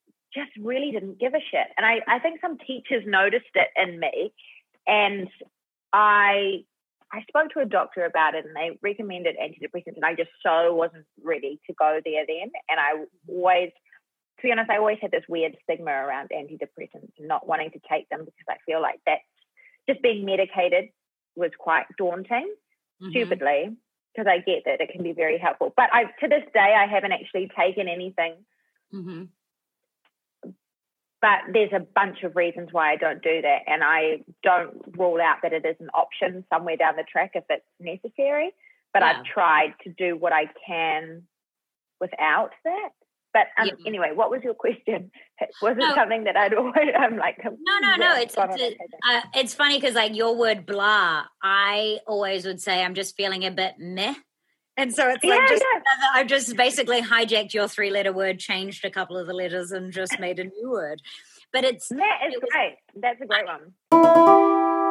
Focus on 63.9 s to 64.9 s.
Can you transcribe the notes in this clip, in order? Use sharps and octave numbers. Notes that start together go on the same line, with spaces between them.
E4
E4
E4
G4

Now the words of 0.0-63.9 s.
just really didn't give a shit. And I, I think some teachers noticed it in me. And I I spoke to a doctor about it and they recommended antidepressants and I just so wasn't ready to go there then. And I always to be honest, I always had this weird stigma around antidepressants and not wanting to take them because I feel like that just being medicated was quite daunting, mm-hmm. stupidly, because I get that it can be very helpful. But I to this day I haven't actually taken anything mm-hmm but there's a bunch of reasons why I don't do that. And I don't rule out that it is an option somewhere down the track if it's necessary. But yeah. I've tried to do what I can without that. But um, yeah. anyway, what was your question? Was it no. something that I'd always, I'm like, no, no, no. It's it's, uh, it's funny because like your word blah, I always would say I'm just feeling a bit meh and so it's like yeah, just yeah. I've just basically hijacked your three letter word, changed a couple of the letters, and just made a new word. But it's that is it was, great. That's a great one.